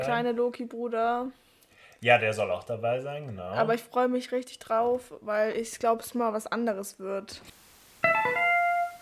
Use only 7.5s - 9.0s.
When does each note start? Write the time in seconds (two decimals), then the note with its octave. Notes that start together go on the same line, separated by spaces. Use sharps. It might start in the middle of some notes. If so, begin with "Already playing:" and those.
8.04 E5
8.15 A5
8.25 B4
8.36 F5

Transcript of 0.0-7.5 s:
kleine Loki-Bruder. Ja, der soll auch dabei sein, genau. Aber ich freue mich richtig drauf, weil ich glaube, es mal was anderes wird.